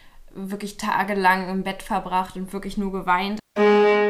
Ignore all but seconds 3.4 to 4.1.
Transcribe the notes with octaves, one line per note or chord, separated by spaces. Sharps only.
G#3